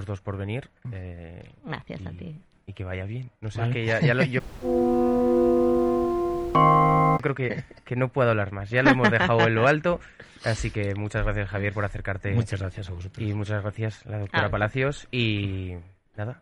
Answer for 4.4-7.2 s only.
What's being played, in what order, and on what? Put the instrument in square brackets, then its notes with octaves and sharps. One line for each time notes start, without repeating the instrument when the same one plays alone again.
[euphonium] B3 [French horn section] F4
[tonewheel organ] D#3 C4 [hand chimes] F5 C6 C#6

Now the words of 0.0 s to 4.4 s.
dos por venir. Eh, gracias a ti. Y que vaya bien. No sé, que ya, yo